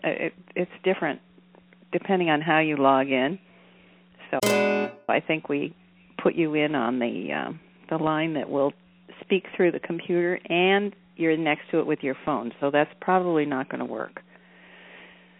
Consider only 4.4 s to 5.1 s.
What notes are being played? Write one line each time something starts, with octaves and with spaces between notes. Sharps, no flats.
B2 G#3 D4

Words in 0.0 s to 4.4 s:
It, it's different depending on how you log in. So